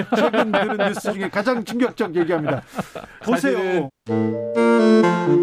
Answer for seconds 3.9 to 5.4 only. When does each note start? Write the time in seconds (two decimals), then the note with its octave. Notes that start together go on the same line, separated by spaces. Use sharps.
4.09 A2 A#4
4.33 D5
4.56 A#3 F4
4.79 A3 F4
5.03 F3 F4
5.27 D3 F4